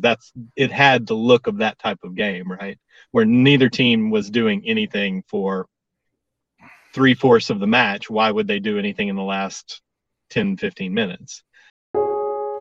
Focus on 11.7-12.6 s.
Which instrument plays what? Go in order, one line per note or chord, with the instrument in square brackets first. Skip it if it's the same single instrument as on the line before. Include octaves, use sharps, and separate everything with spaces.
[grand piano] G#4 C#5